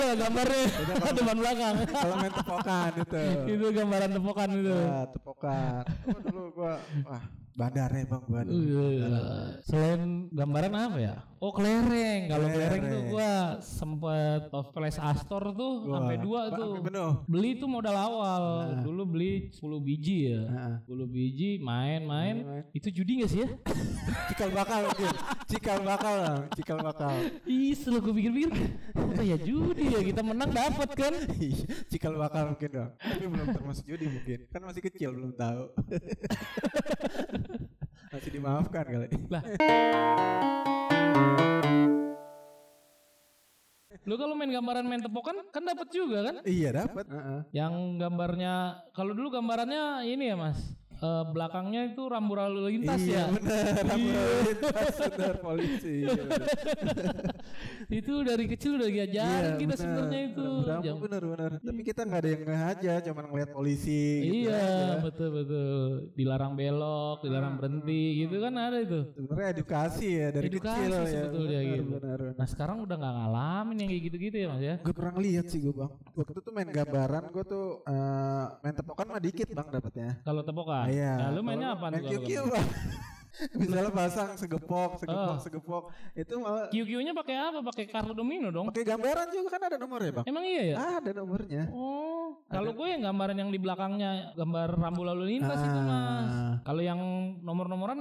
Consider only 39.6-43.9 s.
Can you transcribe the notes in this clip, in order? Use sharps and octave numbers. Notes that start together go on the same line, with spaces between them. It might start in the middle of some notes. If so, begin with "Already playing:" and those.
Already playing: D#4
A#3
A#2
F#3
C#4
C#4
E3 D4
C#3
E3
D3